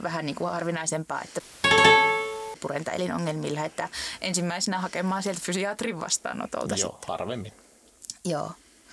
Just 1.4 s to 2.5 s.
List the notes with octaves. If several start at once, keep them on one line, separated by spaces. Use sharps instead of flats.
C#5
A4
C#5
A4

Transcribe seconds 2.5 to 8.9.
purenta elinongelmilla, että ensimmäisenä hakemaan sieltä fysiatrin vastaanotolta. Joo, sitten. harvemmin. Joo.